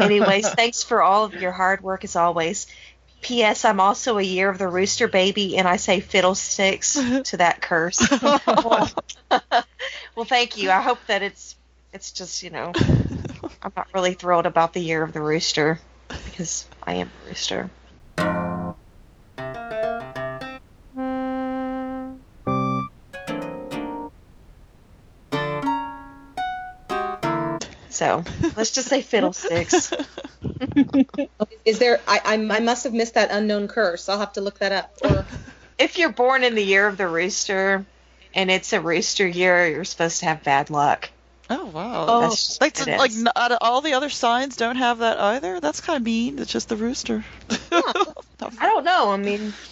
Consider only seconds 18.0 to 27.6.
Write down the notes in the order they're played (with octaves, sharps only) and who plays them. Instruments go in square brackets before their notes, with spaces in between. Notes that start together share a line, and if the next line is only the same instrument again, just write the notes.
[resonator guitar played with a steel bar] F2 G#2
C3
A#3
A3
A#3
C3
C3
C4
[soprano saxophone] C4
[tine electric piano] C3 G3 C4 [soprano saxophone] D6
[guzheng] C#5 F#5 G#5
E3 F#3 A3 A#3 C4 D4
D#5
A3 A#3 D4 D#4 F#4
[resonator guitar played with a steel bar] D3 F3 D4 A4
C#4 A#5
F#5
G#3 F#4 G4
D3 E3 A#3 E4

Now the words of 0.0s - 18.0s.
Anyways, thanks for all of your hard work as always. P.S. I'm also a year of the rooster baby, and I say fiddlesticks to that curse. well, well, thank you. I hope that it's it's just you know I'm not really thrilled about the year of the rooster because I am a rooster.